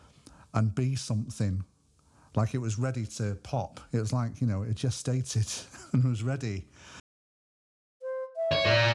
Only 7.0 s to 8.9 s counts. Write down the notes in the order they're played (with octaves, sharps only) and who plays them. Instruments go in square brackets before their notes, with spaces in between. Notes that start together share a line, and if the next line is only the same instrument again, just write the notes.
[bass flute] C5
E5
[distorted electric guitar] C#5
F4 D5